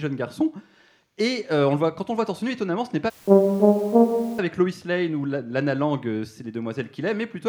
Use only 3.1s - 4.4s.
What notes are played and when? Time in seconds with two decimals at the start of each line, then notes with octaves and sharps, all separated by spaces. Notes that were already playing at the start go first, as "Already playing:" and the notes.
3.28 G3
3.61 G#3
3.93 A#3